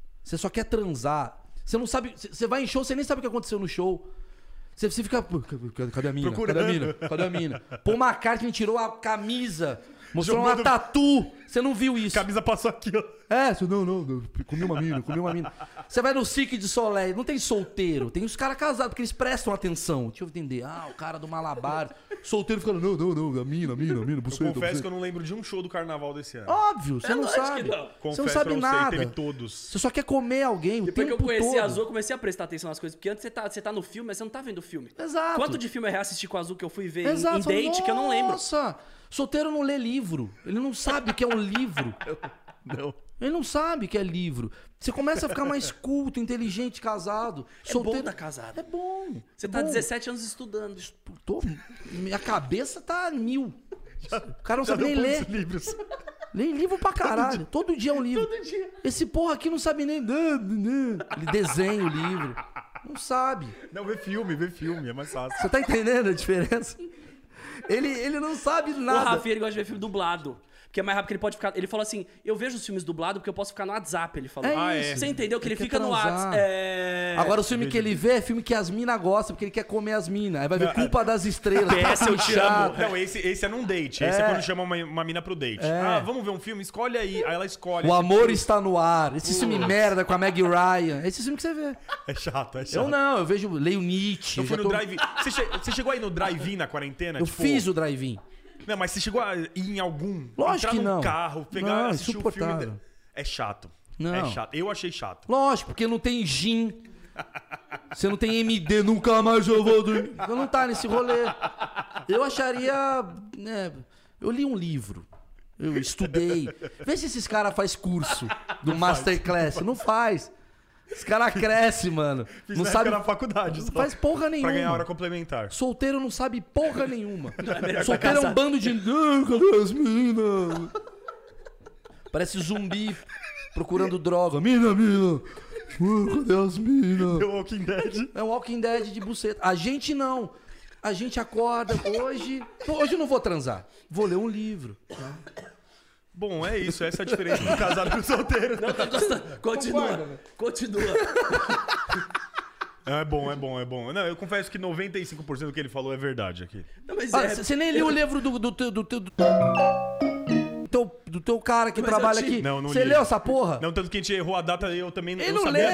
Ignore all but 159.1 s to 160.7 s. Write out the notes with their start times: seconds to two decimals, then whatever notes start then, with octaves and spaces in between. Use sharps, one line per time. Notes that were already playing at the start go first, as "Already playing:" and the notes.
159.19 F#3 F4 C5 D#5 E5
159.40 B2 D6
159.55 C#5 G5 E7
160.01 C#4 D#5
160.27 D#3 A#3 D#4